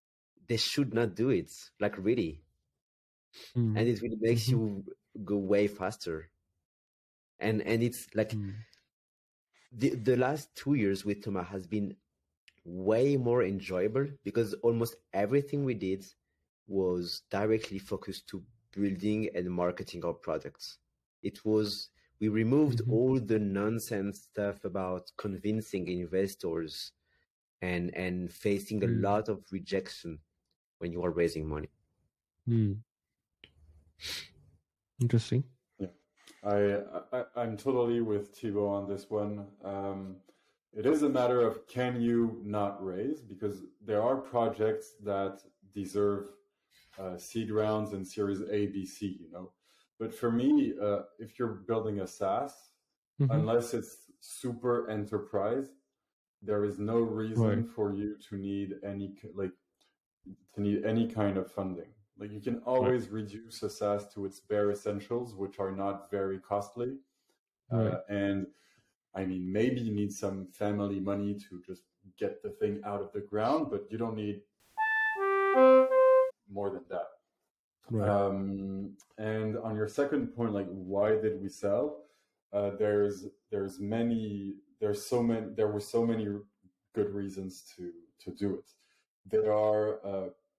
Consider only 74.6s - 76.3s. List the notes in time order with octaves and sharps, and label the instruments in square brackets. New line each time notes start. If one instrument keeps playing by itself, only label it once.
[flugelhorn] A5
G4
C4
C5